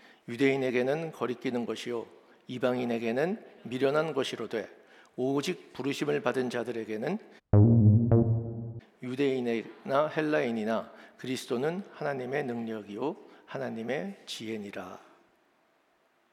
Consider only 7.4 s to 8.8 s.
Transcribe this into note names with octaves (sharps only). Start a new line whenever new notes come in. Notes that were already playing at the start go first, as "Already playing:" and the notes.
G#2
A#2
G#2
A#2
A#2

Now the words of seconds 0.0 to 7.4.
유대인에게는 거리끼는 것이요 이방인에게는 미련한 것이로 되 오직 부르심을 받은 자들에게는